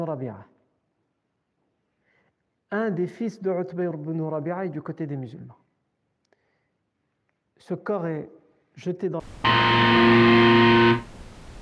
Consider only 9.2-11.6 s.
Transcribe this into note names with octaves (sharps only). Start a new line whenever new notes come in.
A#2 E3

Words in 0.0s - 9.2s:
Rabi'a, un des fils de Utbah ibn Rabi'a est du côté des musulmans. Ce corps est jeté dans